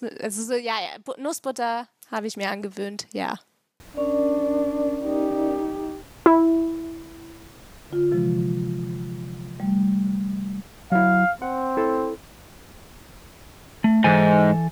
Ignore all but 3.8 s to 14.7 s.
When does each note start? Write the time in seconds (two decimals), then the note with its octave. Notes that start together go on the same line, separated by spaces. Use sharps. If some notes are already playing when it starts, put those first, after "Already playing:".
3.97 C#4 D4 A#4 D5
5.03 D#4 G4
6.26 E4
7.90 D3 F4
8.11 C3 E3 F3 G#3
9.60 G3 A3
10.92 F#3 E4 F5
11.42 C4 F#5
11.77 E4 A4
13.84 A3
14.04 G#2 E3 A4 G#5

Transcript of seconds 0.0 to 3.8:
Also so, ja, ja Nussbutter habe ich mir angewöhnt, ja.